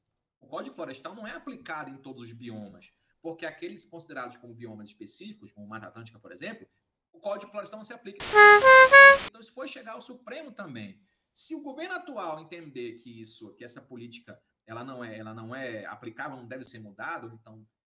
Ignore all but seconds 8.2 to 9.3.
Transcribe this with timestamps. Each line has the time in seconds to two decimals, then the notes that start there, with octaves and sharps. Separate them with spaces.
8.35 G#4
8.64 C5
8.92 C#5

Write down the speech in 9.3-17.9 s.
Então, isso foi chegar ao Supremo também. Se o governo atual entender que isso, que essa política, ela não é, ela não é aplicável, não deve ser mudado, então